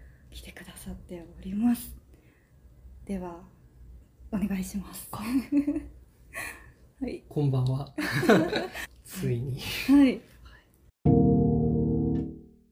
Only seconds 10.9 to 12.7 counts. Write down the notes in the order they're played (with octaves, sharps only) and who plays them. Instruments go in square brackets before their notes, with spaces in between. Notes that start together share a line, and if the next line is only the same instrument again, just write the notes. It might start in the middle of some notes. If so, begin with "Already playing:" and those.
[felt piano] D#1 C2 A#3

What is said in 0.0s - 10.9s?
来てくださっております。ではお願いします。は。い。こんばんは。ついに。はい。